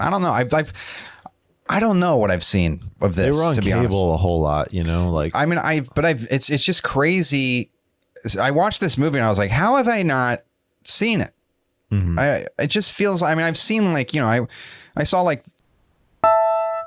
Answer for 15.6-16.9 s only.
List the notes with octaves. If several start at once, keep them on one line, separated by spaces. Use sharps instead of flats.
E5 A5 E6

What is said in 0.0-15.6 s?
I don't know. I've. I've I don't know what I've seen of this. They were on to be cable honest, a whole lot, you know, like I mean, I've. But I've. It's. It's just crazy. I watched this movie and I was like, how have I not seen it. Mm-hmm. I it just feels. I mean, I've seen like you know, I I saw like